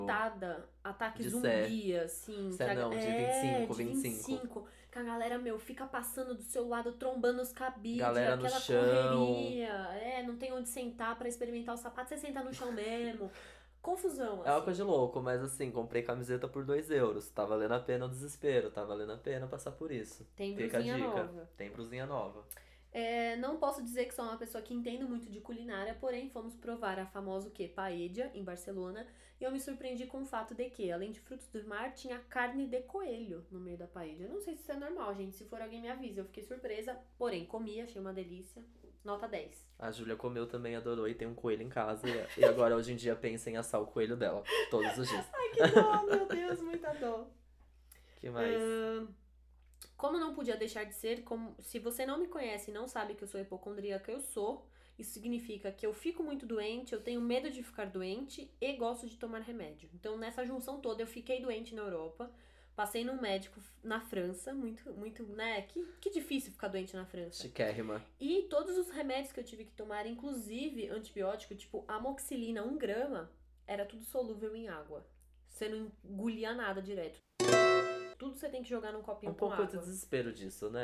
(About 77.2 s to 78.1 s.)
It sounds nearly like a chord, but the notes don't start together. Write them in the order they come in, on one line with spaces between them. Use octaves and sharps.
F#4 D5 C5 E5